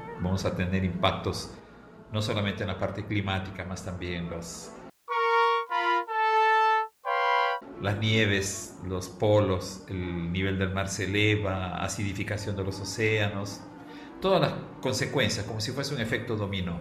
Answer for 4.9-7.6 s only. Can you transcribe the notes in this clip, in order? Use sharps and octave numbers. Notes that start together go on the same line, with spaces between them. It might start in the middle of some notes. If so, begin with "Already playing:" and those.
A#4 C#6
F4 A#4 B5
A4 A5
B4 C#5 F5 G5 B5 C6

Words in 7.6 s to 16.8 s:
las nieves, los polos, el nivel del mar se eleva, acidificación de los océanos, todas las consecuencias, como si fuese un efecto dominó.